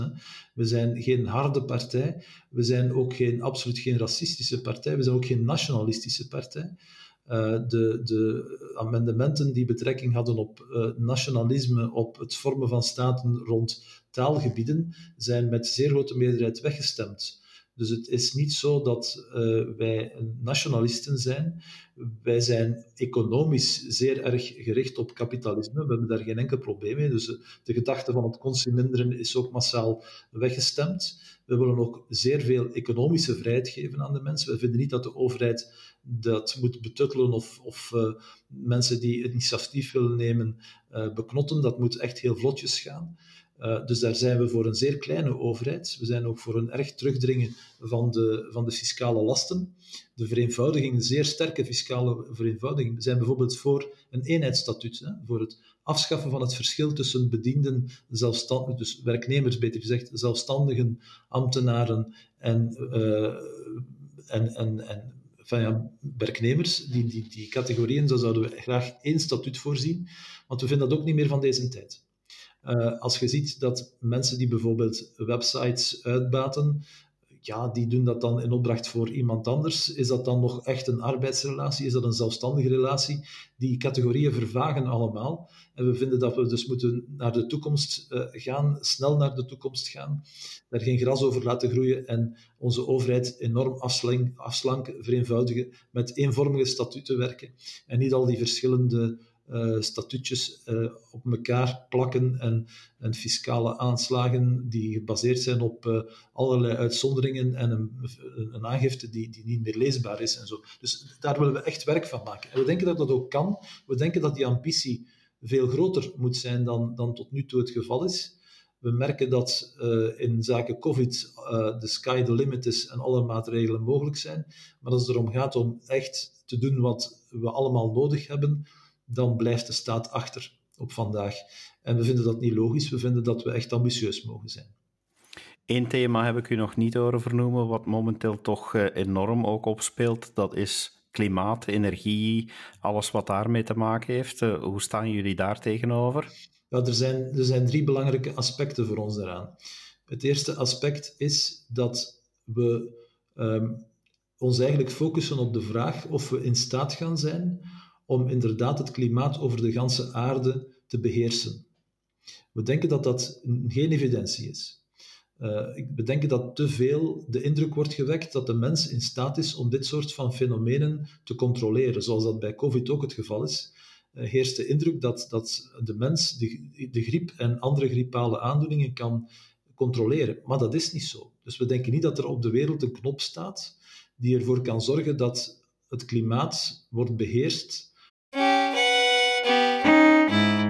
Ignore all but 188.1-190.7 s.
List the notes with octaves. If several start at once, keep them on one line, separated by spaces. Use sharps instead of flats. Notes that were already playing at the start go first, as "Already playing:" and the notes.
C#4 G4
B4 F#5
B3 G4
C#4 D#4
G#2 E4